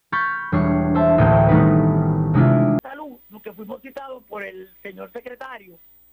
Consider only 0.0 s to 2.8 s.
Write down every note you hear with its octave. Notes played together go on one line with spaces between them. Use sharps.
B5 C#6 F6 G6 A6
E1 G3 D4 C#5 C#6 C7
C5 E5 A5
A1 D2 A2 A#3 G5
D#3 G3 A3 B3 D#4 B4
C3 G#3 D4 E4 F4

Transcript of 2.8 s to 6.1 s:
Salud, lo que fuimos citados por el señor secretario.